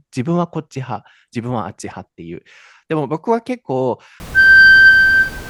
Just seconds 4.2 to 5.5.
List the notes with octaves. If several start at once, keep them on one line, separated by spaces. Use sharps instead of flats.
G6